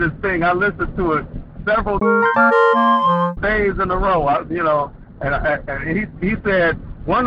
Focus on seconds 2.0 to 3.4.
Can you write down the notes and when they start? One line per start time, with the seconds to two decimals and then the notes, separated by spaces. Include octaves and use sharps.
2.01 G#3 A#4 C#6
2.22 A#5 C6 G6
2.36 A#3 C#5 A5 D6 F6
2.51 A#4 C6
2.75 A#3
3.03 F3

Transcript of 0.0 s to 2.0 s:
this thing. I listened to it several